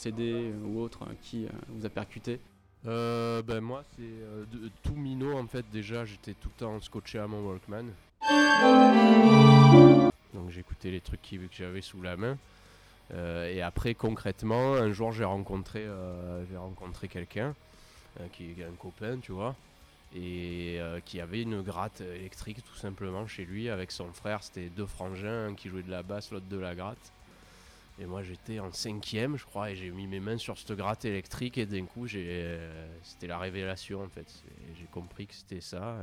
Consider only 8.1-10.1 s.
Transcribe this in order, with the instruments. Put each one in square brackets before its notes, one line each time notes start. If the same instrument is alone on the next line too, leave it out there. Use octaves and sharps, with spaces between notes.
[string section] D4 C#5 A5 [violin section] G6
[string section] A3 [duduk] C4 [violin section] B4 D5 G5
[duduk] A#3 [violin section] G4 B5
[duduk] C#3 [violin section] G5 B5 D6
[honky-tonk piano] C#4 D4 F4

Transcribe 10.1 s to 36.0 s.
Donc, j'écoutais les trucs qui- que j'avais sous la main. Euh, et après, concrètement, un jour, j'ai rencontré, euh, j'ai rencontré quelqu'un euh, qui est un copain, tu vois, et euh, qui avait une gratte électrique tout simplement chez lui avec son frère. C'était deux frangins, un qui jouait de la basse, l'autre de la gratte. Et moi, j'étais en cinquième, je crois, et j'ai mis mes mains sur cette gratte électrique, et d'un coup, j'ai, euh, c'était la révélation en fait. C'est- J'ai compris que c'était ça.